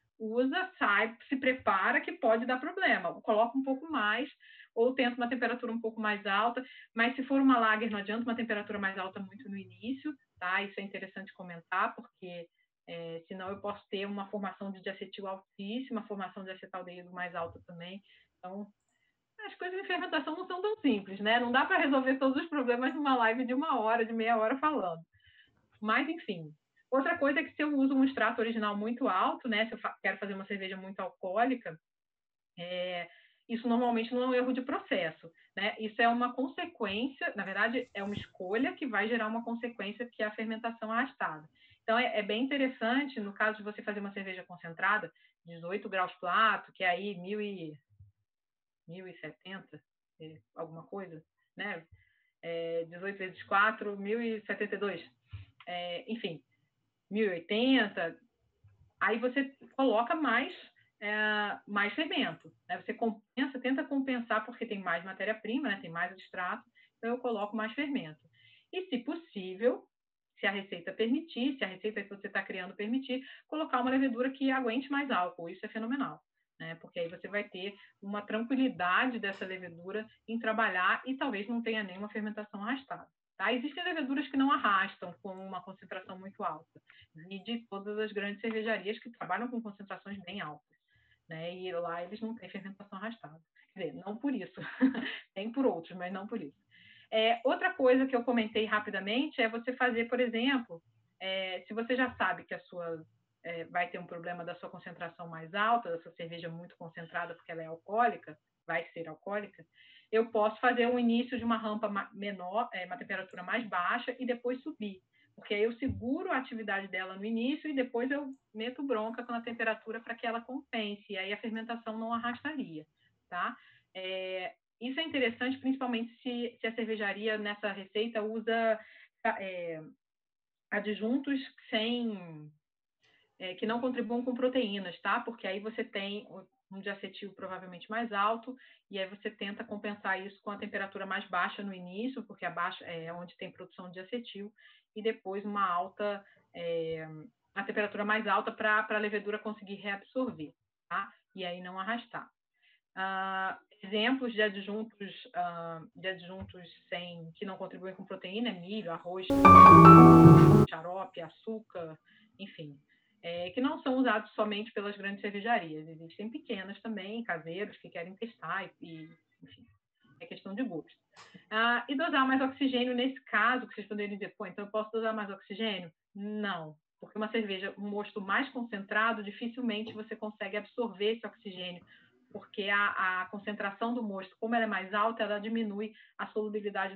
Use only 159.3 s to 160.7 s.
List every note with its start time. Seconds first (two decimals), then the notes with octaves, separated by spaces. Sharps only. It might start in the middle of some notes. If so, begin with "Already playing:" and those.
Already playing: C#4
159.45 F#2 D6
159.55 C#6
159.66 D6
159.71 E3
159.85 E6
159.98 B3
160.24 D2
160.51 G#3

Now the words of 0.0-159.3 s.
Usa, sai, se prepara que pode dar problema. Coloca um pouco mais, ou tenta uma temperatura um pouco mais alta, mas se for uma lager, não adianta uma temperatura mais alta muito no início, tá? Isso é interessante comentar, porque é, senão eu posso ter uma formação de diacetil altíssima, formação de acetaldeído mais alta também. Então, as coisas de fermentação não são tão simples, né? Não dá para resolver todos os problemas numa live de uma hora, de meia hora falando. Mas, enfim. Outra coisa é que se eu uso um extrato original muito alto, né? Se eu quero fazer uma cerveja muito alcoólica, é, isso normalmente não é um erro de processo, né? Isso é uma consequência, na verdade, é uma escolha que vai gerar uma consequência que é a fermentação arrastada. Então, é, é bem interessante, no caso de você fazer uma cerveja concentrada, 18 graus plato, que é aí mil e, 1070, é, alguma coisa, né? É, 18 vezes 4, 1072. É, enfim, 1080. Aí você coloca mais é, mais fermento. Né? Você compensa, tenta compensar porque tem mais matéria-prima, né? tem mais extrato, então eu coloco mais fermento. E, se possível, se a receita permitir, se a receita que você está criando permitir, colocar uma levedura que aguente mais álcool. Isso é fenomenal. Né? Porque aí você vai ter uma tranquilidade dessa levedura em trabalhar e talvez não tenha nenhuma fermentação arrastada. Tá? Existem leveduras que não arrastam com uma concentração muito alta, e de todas as grandes cervejarias que trabalham com concentrações bem altas né? E lá eles não têm fermentação arrastada. Quer dizer, não por isso. Tem por outros, mas não por isso. É, outra coisa que eu comentei rapidamente é você fazer, por exemplo, é, se você já sabe que a sua é, vai ter um problema da sua concentração mais alta, da sua cerveja muito concentrada porque ela é alcoólica, vai ser alcoólica, eu posso fazer o início de uma rampa menor, é, uma temperatura mais baixa e depois subir porque aí eu seguro a atividade dela no início e depois eu meto bronca com a temperatura para que ela compense, e aí a fermentação não arrastaria, tá? É, isso é interessante, principalmente se, se, a cervejaria nessa receita usa é, adjuntos sem é, que não contribuam com proteínas, tá? Porque aí você tem um diacetil provavelmente mais alto, e aí você tenta compensar isso com a temperatura mais baixa no início, porque abaixo é onde tem produção de acetil, e depois uma alta, é, a temperatura mais alta para a levedura conseguir reabsorver, tá? E aí não arrastar. Uh, exemplos de adjuntos, uh, de adjuntos sem, que não contribuem com proteína milho, arroz,